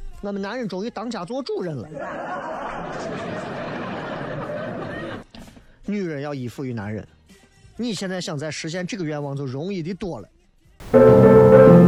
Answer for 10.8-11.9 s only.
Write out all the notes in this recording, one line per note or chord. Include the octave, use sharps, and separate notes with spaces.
B2 A4 C5
C2
B2 A4 C5
C2
C3 A4 C5
F3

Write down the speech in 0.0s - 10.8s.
我们男人终于当家做主人了。女人要依附于男人，你现在想再实现这个愿望就容易的多了。